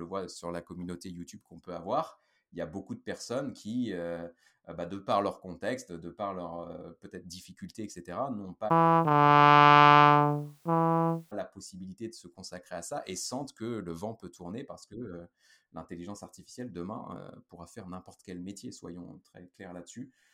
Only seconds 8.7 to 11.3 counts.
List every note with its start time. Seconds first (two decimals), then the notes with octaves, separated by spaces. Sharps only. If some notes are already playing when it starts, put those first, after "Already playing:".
Already playing: E3
9.06 D3
10.67 E3